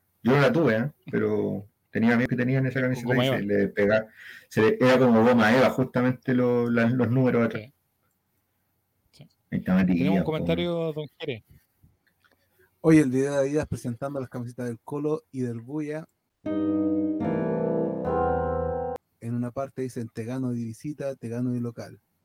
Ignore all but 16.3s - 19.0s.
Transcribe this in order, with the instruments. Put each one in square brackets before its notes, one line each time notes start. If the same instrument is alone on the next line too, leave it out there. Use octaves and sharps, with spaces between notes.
[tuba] G2 [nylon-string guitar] D#4
[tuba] C2 [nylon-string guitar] E3 A3 A#3
[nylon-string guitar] E2 [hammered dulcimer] B3 C4 A#4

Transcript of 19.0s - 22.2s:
en una parte dicen te gano de visita, te gano de local.